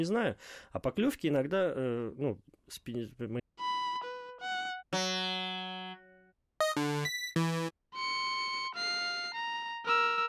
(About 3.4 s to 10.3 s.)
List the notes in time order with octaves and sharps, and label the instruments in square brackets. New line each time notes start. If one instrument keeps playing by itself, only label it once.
[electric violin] B5
B4
F#5
[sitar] F#3
[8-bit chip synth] D#5
D3
B6
E3
[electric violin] C6 C#7
F5 C7
A#5
A#4 E6